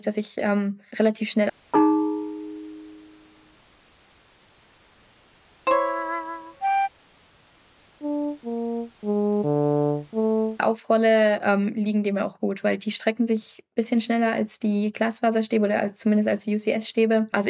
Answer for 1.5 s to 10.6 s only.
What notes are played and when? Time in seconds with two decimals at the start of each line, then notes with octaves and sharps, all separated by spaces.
1.74 D#4 G#4 A#5
5.67 E4 C5 C#5
6.62 G5
8.02 D4
8.45 A#3
9.04 G#3
9.44 D3
10.14 A3